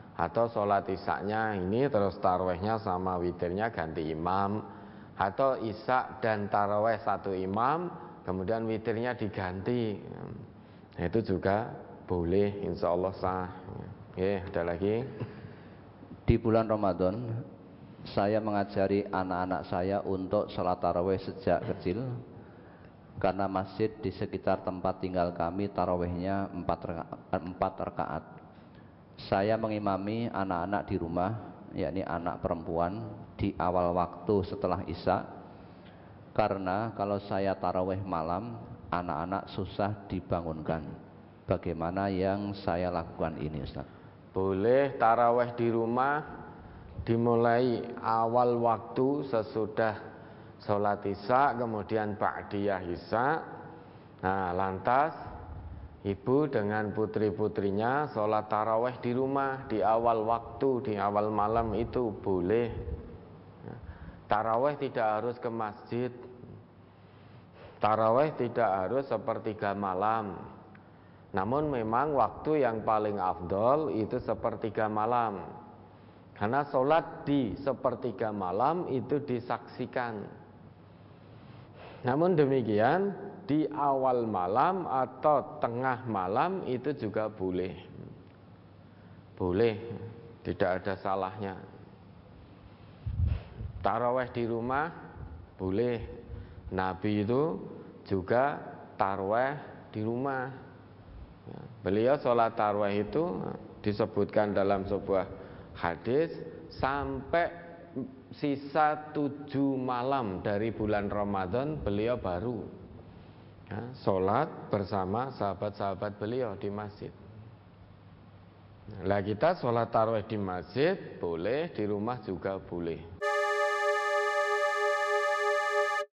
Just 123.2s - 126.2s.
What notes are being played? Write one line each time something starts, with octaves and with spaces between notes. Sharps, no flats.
G#4 D5